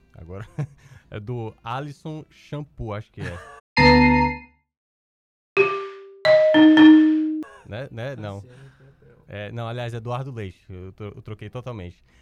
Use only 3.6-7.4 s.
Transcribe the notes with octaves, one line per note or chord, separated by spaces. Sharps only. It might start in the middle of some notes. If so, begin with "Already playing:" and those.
D2 B3 A5 A#5 C7 D#7
G4
D#5
D#4
D#4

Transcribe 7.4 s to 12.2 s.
né? né? Não. É, não, aliás, é Eduardo Leite. Eu, eu troquei totalmente.